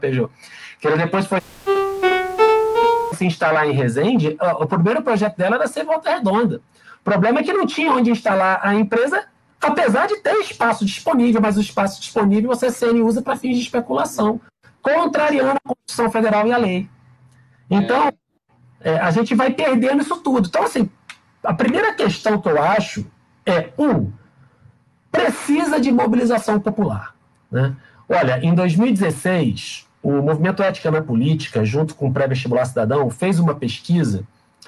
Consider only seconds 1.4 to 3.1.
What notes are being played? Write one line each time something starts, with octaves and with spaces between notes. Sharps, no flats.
G4
F#4
A4
A#4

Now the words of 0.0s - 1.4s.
Peugeot, que ela depois foi